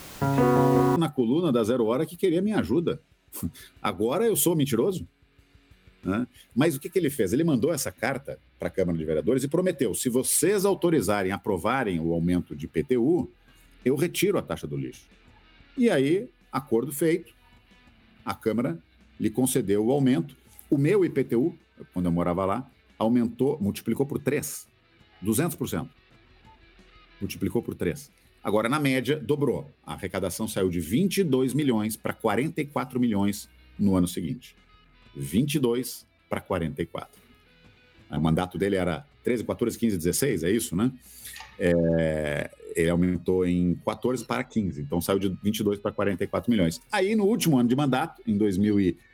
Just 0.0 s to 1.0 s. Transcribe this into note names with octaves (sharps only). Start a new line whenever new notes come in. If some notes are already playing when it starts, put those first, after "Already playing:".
C#3
B3 F#4
C#3
B3 F#4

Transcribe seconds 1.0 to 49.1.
na coluna da Zero Hora que queria minha ajuda. Agora eu sou mentiroso? Né? Mas o que, que ele fez? Ele mandou essa carta para a Câmara de Vereadores e prometeu: se vocês autorizarem, aprovarem o aumento de PTU, eu retiro a taxa do lixo. E aí Acordo feito, a Câmara lhe concedeu o aumento. O meu IPTU, quando eu morava lá, aumentou, multiplicou por 3, 200%. Multiplicou por 3. Agora, na média, dobrou. A arrecadação saiu de 22 milhões para 44 milhões no ano seguinte. 22 para 44. O mandato dele era 13, 14, 15, 16, é isso, né? É, ele aumentou em 14 para 15, então saiu de 22 para 44 milhões. Aí, no último ano de mandato, em 2000 e,